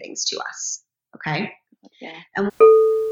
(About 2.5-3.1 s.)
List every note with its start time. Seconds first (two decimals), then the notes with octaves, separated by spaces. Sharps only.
2.60 A4